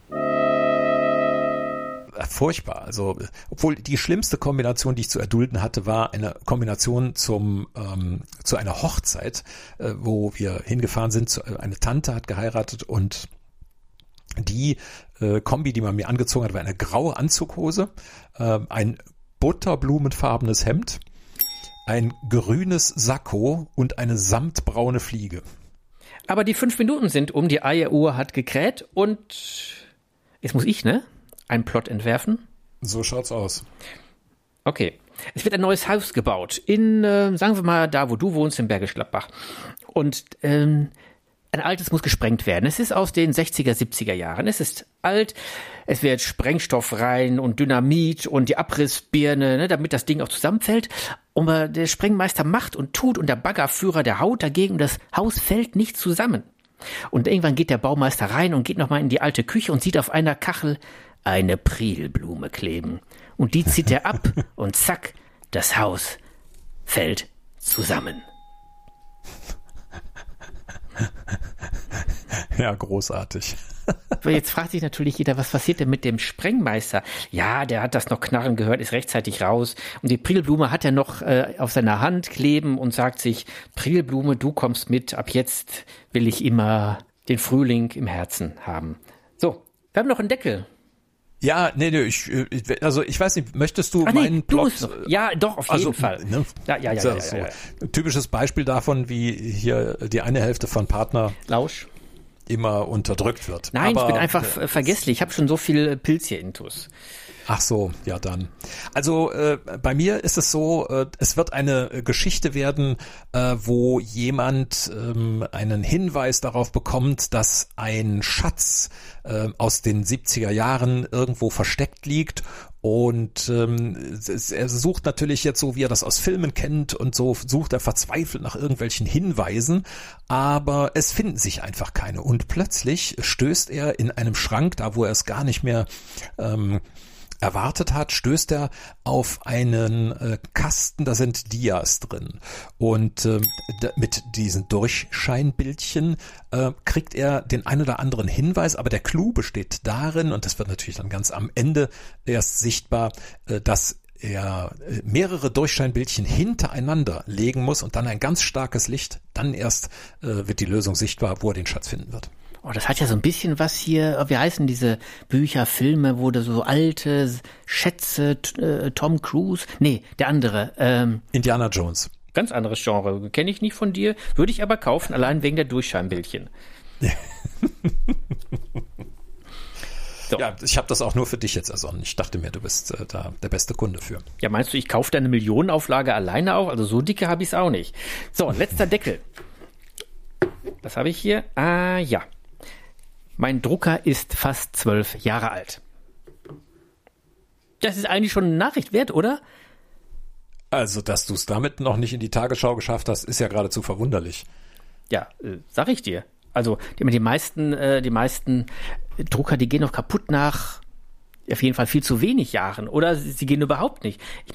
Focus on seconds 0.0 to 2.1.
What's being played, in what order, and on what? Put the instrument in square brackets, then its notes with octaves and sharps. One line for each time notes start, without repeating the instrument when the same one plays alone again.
[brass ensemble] D2 C4 D#5 E5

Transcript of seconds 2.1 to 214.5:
furchtbar. Also, obwohl die schlimmste Kombination, die ich zu erdulden hatte, war eine Kombination zum ähm, zu einer Hochzeit, äh, wo wir hingefahren sind. Zu, eine Tante hat geheiratet und die äh, Kombi, die man mir angezogen hat, war eine graue Anzughose, äh, ein butterblumenfarbenes Hemd, ein grünes Sakko und eine samtbraune Fliege. Aber die fünf Minuten sind um, die Eieruhr hat gekräht und jetzt muss ich, ne? Einen Plot entwerfen. So schaut's aus. Okay. Es wird ein neues Haus gebaut in, äh, sagen wir mal, da wo du wohnst, in Bergisch Gladbach. Und ähm, ein altes muss gesprengt werden. Es ist aus den 60er, 70er Jahren. Es ist alt. Es wird Sprengstoff rein und Dynamit und die Abrissbirne, ne, damit das Ding auch zusammenfällt. Und der Sprengmeister macht und tut und der Baggerführer, der haut dagegen und das Haus fällt nicht zusammen. Und irgendwann geht der Baumeister rein und geht nochmal in die alte Küche und sieht auf einer Kachel eine Prilblume kleben. Und die zieht er ab und zack, das Haus fällt zusammen. Ja, großartig. Jetzt fragt sich natürlich jeder, was passiert denn mit dem Sprengmeister? Ja, der hat das noch knarren gehört, ist rechtzeitig raus. Und die Prilblume hat er noch äh, auf seiner Hand kleben und sagt sich, Prilblume, du kommst mit, ab jetzt will ich immer den Frühling im Herzen haben. So, wir haben noch einen Deckel. Ja, nee, nee, ich, also ich weiß nicht, möchtest du Ach, nee, meinen Plot? Ja, doch, auf jeden also, Fall. Ne? Ja, ja, ja, ja, ja, ja, ja. Typisches Beispiel davon, wie hier die eine Hälfte von Partner Lausch immer unterdrückt wird. Nein, Aber, ich bin einfach vergesslich. Ich habe schon so viel Pilz hier intus. Ach so, ja dann. Also äh, bei mir ist es so, äh, es wird eine Geschichte werden, äh, wo jemand ähm, einen Hinweis darauf bekommt, dass ein Schatz äh, aus den 70er Jahren irgendwo versteckt liegt und ähm, er sucht natürlich jetzt so, wie er das aus Filmen kennt und so sucht er verzweifelt nach irgendwelchen Hinweisen, aber es finden sich einfach keine. Und plötzlich stößt er in einem Schrank, da wo er es gar nicht mehr ähm, erwartet hat, stößt er auf einen äh, Kasten, da sind Dias drin. Und äh, mit diesen Durchscheinbildchen äh, kriegt er den ein oder anderen Hinweis, aber der Clou besteht darin, und das wird natürlich dann ganz am Ende erst sichtbar, äh, dass er äh, mehrere Durchscheinbildchen hintereinander legen muss und dann ein ganz starkes Licht, dann erst äh, wird die Lösung sichtbar, wo er den Schatz finden wird. Oh, das hat ja so ein bisschen was hier, wie heißen diese Bücher, Filme, wo du so alte Schätze, äh, Tom Cruise, nee, der andere. Ähm, Indiana Jones. Ganz anderes Genre, kenne ich nicht von dir, würde ich aber kaufen, allein wegen der Durchscheinbildchen. so. Ja, ich habe das auch nur für dich jetzt ersonnen. Ich dachte mir, du bist äh, da der beste Kunde für. Ja, meinst du, ich kaufe deine Millionenauflage alleine auch? Also so dicke habe ich es auch nicht. So, letzter Deckel. Was habe ich hier? Ah, ja. Mein Drucker ist fast zwölf Jahre alt. Das ist eigentlich schon eine Nachricht wert, oder? Also, dass du es damit noch nicht in die Tagesschau geschafft hast, ist ja geradezu verwunderlich. Ja, äh, sag ich dir. Also, die, die meisten, äh, die meisten Drucker, die gehen noch kaputt nach auf jeden Fall viel zu wenig Jahren. Oder sie gehen überhaupt nicht. Ich